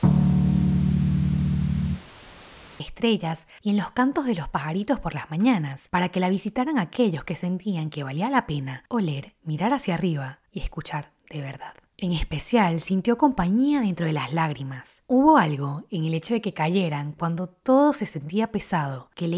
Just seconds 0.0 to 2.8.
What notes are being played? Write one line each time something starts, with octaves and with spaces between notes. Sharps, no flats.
F1 D2 D3 F#3